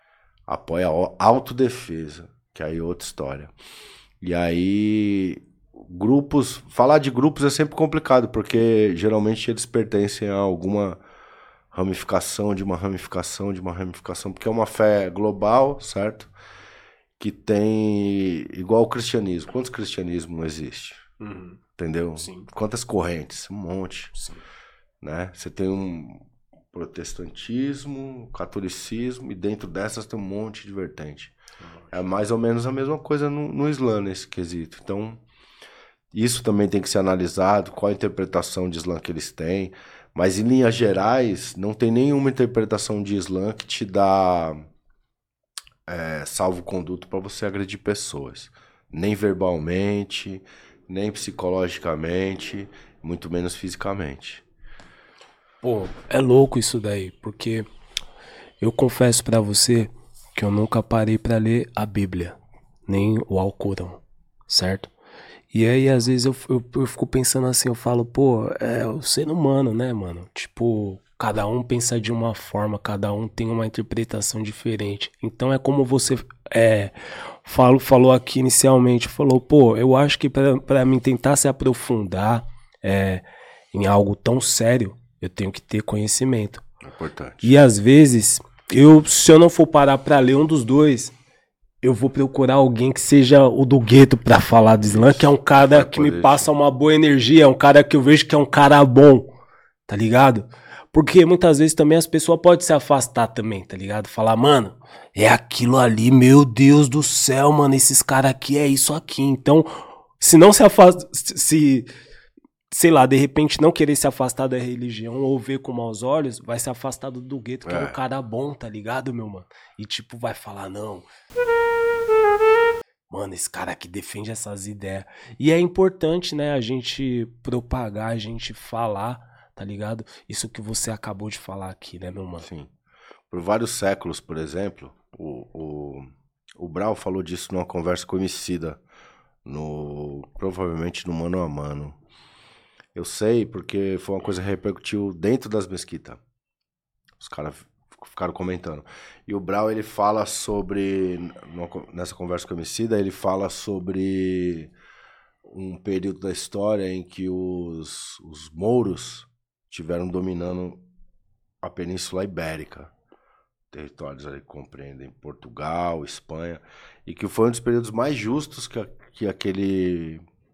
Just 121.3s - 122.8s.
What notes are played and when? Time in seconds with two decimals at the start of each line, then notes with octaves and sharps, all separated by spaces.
121.36 B4
121.46 A#4
122.07 A4
122.24 G#4
122.38 A4
122.55 A#4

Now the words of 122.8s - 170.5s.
mano, esse cara aqui defende essas ideias. E é importante, né, a gente propagar, a gente falar, tá ligado? Isso que você acabou de falar aqui, né, meu mano? Sim. Por vários séculos, por exemplo, o, o, o Brau falou disso numa conversa com o no, provavelmente no Mano a Mano. Eu sei porque foi uma coisa que repercutiu dentro das mesquitas. Os caras ficaram comentando. E o Brau, ele fala sobre, nessa conversa com o Emicida, ele fala sobre um período da história em que os, os mouros tiveram dominando a Península Ibérica. Territórios ali que compreendem Portugal, Espanha, e que foi um dos períodos mais justos que, que, aquele,